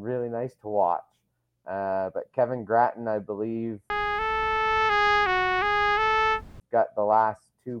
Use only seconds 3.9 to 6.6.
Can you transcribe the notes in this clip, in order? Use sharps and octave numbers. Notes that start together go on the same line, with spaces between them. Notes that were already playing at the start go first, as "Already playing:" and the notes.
Already playing: G#4
A4
G#4
F#4
G#4
A4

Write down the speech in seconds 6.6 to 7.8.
got the last two